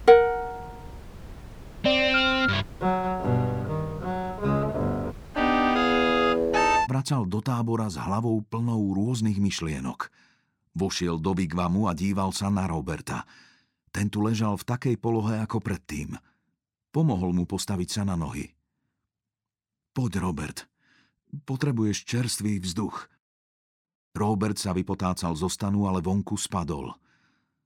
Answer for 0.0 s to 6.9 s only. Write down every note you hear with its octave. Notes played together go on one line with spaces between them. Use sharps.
A#4 F#5
C4 D5
F6
G2 E4
F#3
G2 B2
D#3
F#3
C#2 G#3
G1 D2
B3 D4 D#4 G4
E2 G#4 F5 D#6
D#4 A4 A5